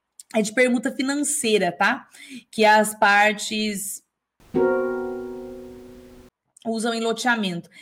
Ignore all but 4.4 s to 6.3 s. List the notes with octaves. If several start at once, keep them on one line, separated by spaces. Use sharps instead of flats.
B3 C4 F#4 A#4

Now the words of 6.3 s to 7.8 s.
usam em loteamento.